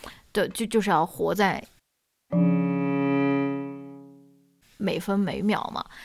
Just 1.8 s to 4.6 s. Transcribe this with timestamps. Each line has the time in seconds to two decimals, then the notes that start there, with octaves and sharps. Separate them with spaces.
2.32 C#3 F3 D4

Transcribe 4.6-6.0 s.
每分每秒嘛。